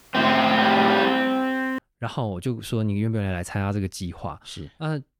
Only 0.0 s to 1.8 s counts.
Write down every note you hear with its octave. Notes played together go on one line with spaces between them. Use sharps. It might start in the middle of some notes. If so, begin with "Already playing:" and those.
A2 C4
G3